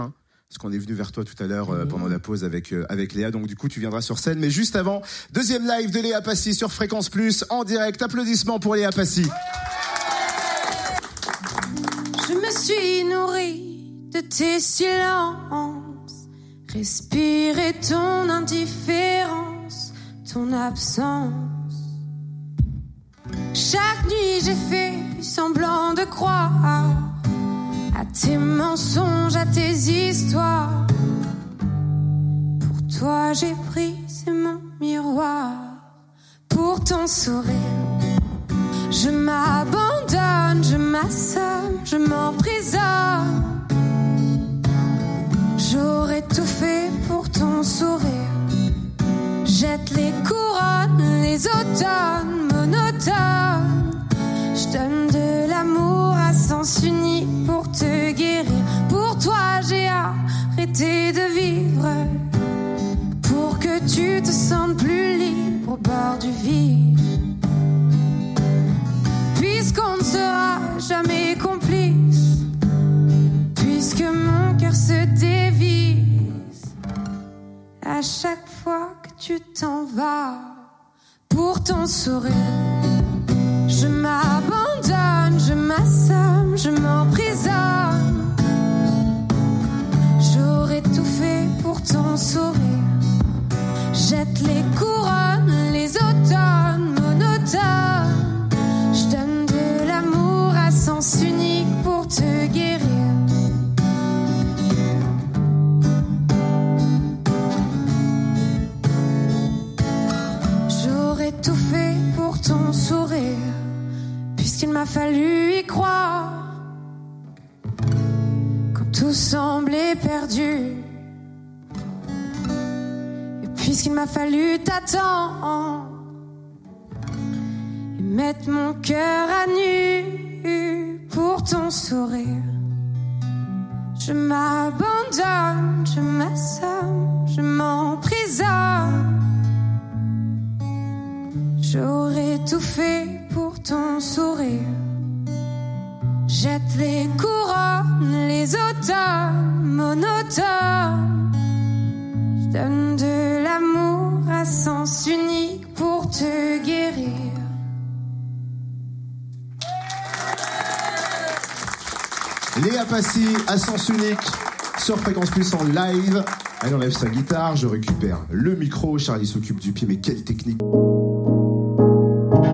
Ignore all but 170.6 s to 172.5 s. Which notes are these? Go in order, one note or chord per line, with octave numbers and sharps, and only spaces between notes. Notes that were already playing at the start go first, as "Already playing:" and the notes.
Already playing: A#2 G#3 D#4
A#2 G#3 D#4 G#4
A#2 G#3 D#4 G#4
A#2 G#3 D#4 G#4
C3 D#3 G#3 D#4 G#4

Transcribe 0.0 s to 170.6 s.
Hein? Parce qu'on est venu vers toi tout à l'heure euh, pendant la pause avec euh, avec Léa. Donc du coup, tu viendras sur scène. Mais juste avant, deuxième live de Léa Passy sur Fréquence Plus en direct. Applaudissements pour Léa Passy. Je me suis nourrie de tes silences, respirer ton indifférence, ton absence. Chaque nuit j'ai fait semblant de croire à tes mensonges, à tes histoires. Pour toi j'ai brisé mon miroir, pour ton sourire. Je m'abandonne, je m'assomme, je m'emprisonne. J'aurais tout fait pour ton sourire. Jette les couronnes, les automnes monotones. Donne de l'amour à sens unique pour te guérir. Pour toi, j'ai arrêté de vivre. Pour que tu te sentes plus libre au bord du vide puisqu'on ne sera jamais complice, puisque mon cœur se dévise à chaque fois que tu t'en vas pour ton sourire. Je m'abandonne, je m'assomme, je m'emprisonne. don't sur Fréquence Plus en live. Elle enlève sa guitare, je récupère le micro, Charlie s'occupe du pied, mais quelle technique,